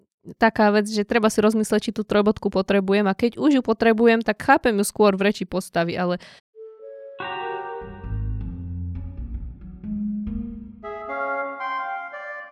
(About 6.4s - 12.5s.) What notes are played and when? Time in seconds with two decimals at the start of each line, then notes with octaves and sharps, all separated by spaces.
6.56 A4
6.81 C#5
7.20 F#4 G4 A#5
7.41 A#4
7.81 G2
8.04 G#1
8.41 F2
8.95 C#4
9.17 A#1
9.34 D3
9.61 F#3
9.84 G#3
10.27 A#3
10.83 G#4 E5
11.08 C#4 F5
11.60 G5 C6
11.79 F5
12.13 D5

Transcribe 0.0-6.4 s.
taká vec, že treba si rozmyslieť, či tú trojbodku potrebujem a keď už ju potrebujem, tak chápem ju skôr v reči postavy, ale